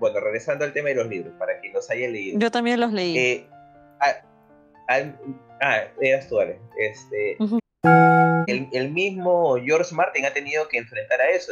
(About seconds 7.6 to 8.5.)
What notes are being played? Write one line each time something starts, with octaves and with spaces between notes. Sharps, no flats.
E3 F#5 G#5 F6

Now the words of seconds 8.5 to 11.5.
el, mismo George Martin ha tenido que enfrentar a eso.